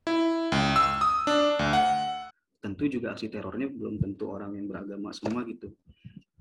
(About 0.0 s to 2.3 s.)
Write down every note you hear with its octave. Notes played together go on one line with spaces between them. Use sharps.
E4
C#2
E6
D#6
D4
D2
F#5